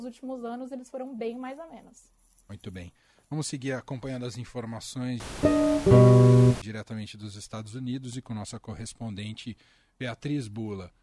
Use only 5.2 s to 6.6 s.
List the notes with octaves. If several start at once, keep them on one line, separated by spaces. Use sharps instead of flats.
D4 D#5
B2 G3